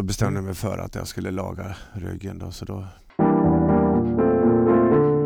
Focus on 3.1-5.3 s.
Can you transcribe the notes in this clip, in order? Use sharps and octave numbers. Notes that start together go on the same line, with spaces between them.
E3 G3 A#3 D4
E2
E3 G3 A#3 D4
A#2
A3 C4 F4 A4
A#2
A3 C4 F4 A4
D3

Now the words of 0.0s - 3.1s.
bestämde jag mig för att jag skulle laga ryggen då, så då